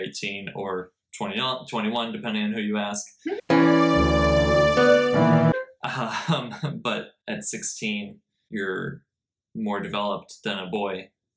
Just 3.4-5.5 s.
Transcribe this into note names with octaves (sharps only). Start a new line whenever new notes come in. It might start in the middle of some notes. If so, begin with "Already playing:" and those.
E3 C#4 D5
D2
B3
A#2 D#3 E3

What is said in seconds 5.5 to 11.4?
Um, but at 16, you're more developed than a boy,